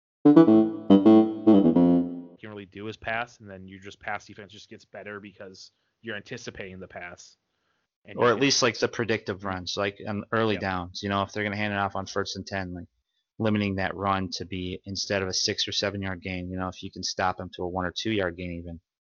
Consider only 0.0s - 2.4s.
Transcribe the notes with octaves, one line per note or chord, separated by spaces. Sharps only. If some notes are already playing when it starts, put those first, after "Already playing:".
D3
E3
A2
G2
A2
A2
G2
E2
F2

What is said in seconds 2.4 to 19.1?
can really do is pass, and then you just pass defense just gets better because you're anticipating the pass. And or at least like the predictive runs, like on early Yeah. downs. You know, if they're going to hand it off on first and ten, like limiting that run to be instead of a six or seven yard gain. You know, if you can stop them to a one or two yard gain, even